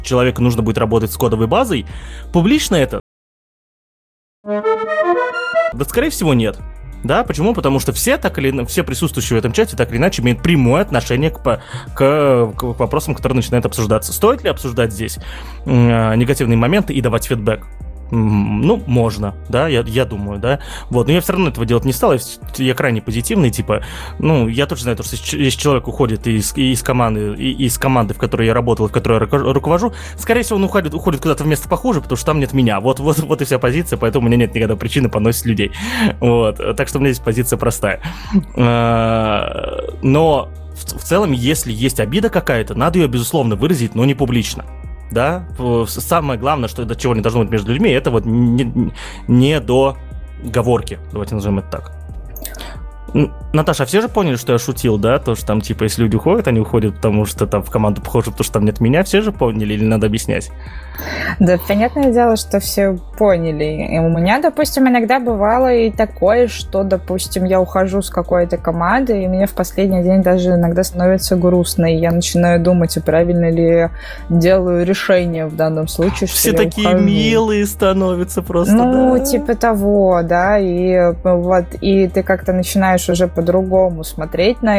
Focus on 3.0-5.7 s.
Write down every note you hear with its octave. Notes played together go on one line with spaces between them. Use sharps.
G#3
A4
A4
D#5
F4
B4
F6
E5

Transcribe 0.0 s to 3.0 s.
человеку нужно будет работать с кодовой базой, публично это?